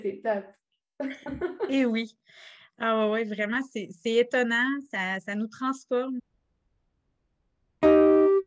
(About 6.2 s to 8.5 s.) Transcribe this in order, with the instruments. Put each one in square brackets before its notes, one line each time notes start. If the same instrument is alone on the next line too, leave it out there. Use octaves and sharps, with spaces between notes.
[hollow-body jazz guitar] D#4 [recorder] G4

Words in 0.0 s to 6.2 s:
étape. et eh oui. Ah ouais, vraiment, c'est étonnant, ça, ça, nous transforme.